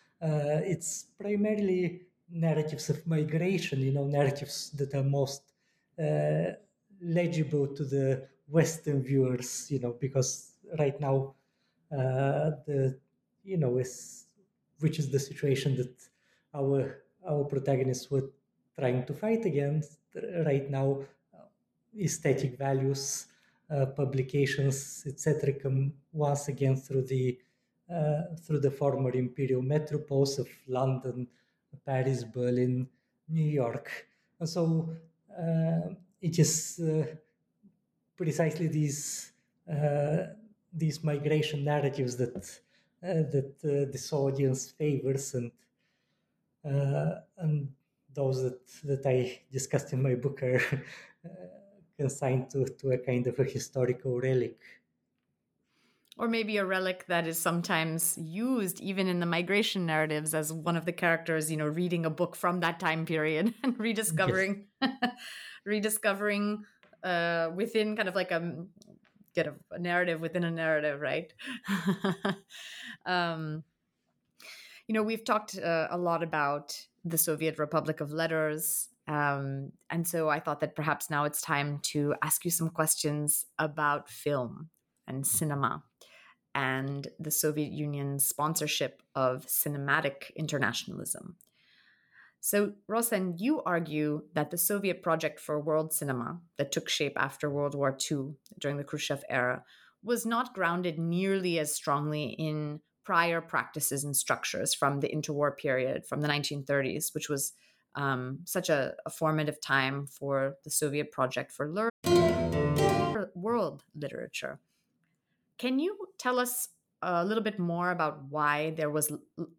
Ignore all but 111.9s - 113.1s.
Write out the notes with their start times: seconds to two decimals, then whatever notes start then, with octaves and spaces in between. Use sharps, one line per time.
112.04 E2 F4
112.16 E4
112.28 E2
112.52 D3
112.76 D3 G4
112.89 F4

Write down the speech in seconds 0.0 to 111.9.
it's primarily narratives of migration, you know, narratives that are most legible to the Western viewers, you know, because right now the you know is which is the situation that our our protagonists were trying to fight against right now aesthetic values, uh, publications, etc., come once again through the uh, through the former imperial metropoles of London, Paris, Berlin, New York, and so uh, it is uh, precisely these uh, these migration narratives that uh, that this audience favors and and those that, that I discussed in my book are consigned to, to a kind of a historical relic. Or maybe a relic that is sometimes used even in the migration narratives as one of the characters, you know, reading a book from that time period and rediscovering, yes. rediscovering uh, within kind of like a get a, a narrative within a narrative, right? um, you know, we've talked uh, a lot about the Soviet Republic of Letters um, and so I thought that perhaps now it's time to ask you some questions about film and cinema and the Soviet Union's sponsorship of cinematic internationalism. So, Rossen, you argue that the Soviet project for world cinema that took shape after World War II during the Khrushchev era was not grounded nearly as strongly in prior practices and structures from the interwar period, from the 1930s, which was um, such a, a, formative time for the Soviet project for